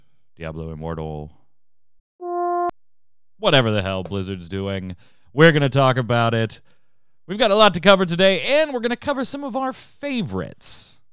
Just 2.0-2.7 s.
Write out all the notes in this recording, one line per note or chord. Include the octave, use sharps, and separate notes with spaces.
F4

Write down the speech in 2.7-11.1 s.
whatever the hell Blizzard's doing. We're going to talk about it. We've got a lot to cover today, and we're going to cover some of our favorites.